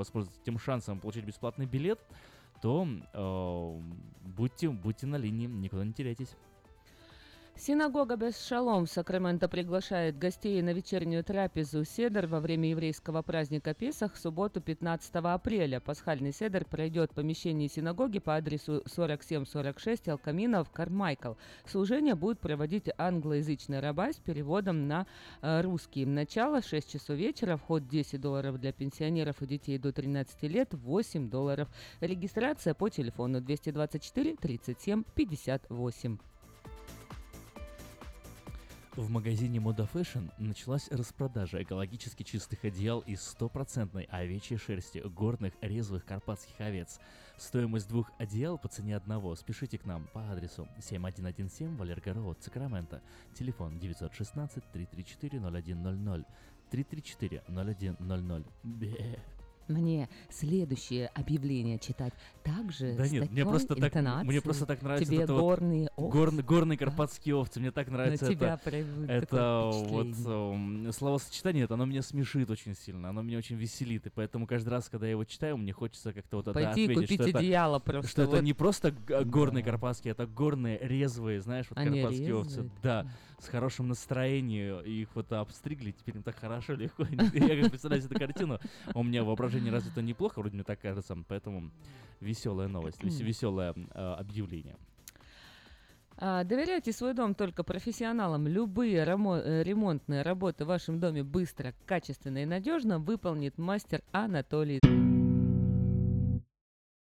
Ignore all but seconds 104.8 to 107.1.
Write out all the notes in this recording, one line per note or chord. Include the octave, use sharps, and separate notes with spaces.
F#1 B2 F#3 B3